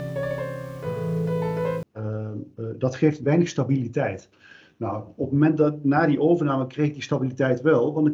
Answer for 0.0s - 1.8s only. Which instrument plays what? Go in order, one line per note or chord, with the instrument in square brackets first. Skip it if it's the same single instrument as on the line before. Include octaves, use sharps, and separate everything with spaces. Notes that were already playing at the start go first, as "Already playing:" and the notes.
Already playing: [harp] C3 E3 G#3 C#4 F#4 [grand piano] D5
[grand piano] C#5
D5
C#5
C5
[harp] A2 E3 G#3 C#4 F4 [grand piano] B4
[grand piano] B4
A4
B4
C5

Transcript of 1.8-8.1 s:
uh, uh, dat geeft weinig stabiliteit. Nou, op het moment dat na die overname kreeg ik die stabiliteit wel, want dan